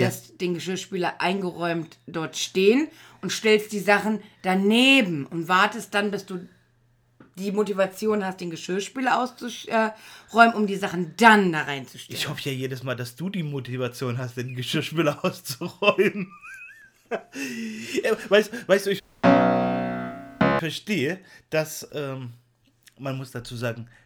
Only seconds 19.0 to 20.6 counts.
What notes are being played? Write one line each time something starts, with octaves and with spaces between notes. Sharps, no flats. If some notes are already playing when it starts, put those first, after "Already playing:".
B1 C#4
C#2